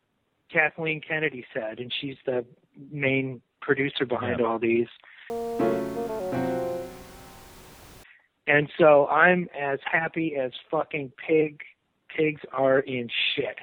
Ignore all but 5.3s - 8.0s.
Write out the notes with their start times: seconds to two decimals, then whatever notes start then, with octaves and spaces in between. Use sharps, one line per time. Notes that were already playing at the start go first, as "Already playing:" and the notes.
Already playing: A#3
5.59 C#3 F#3 A3 C#4 F4
5.96 A#3
6.08 A3
6.20 F#3
6.32 C3 F3 F#3 C4 F#4